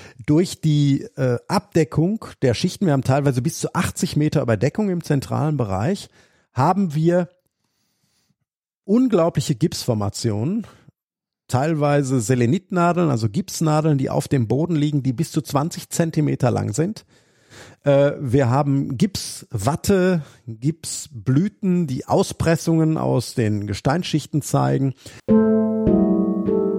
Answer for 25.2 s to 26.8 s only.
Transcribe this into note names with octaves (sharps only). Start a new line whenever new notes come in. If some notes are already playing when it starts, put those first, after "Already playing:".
A3 A4 C5
F#3 G3 E4 F#4 D#5
D#4 G4 A4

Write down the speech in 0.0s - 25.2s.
durch die äh, Abdeckung der Schichten. Wir haben teilweise bis zu 80 Meter Überdeckung im zentralen Bereich. Haben wir unglaubliche Gipsformationen, teilweise Selenitnadeln, also Gipsnadeln, die auf dem Boden liegen, die bis zu 20 Zentimeter lang sind. Äh, wir haben Gipswatte, Gipsblüten, die Auspressungen aus den Gesteinsschichten zeigen.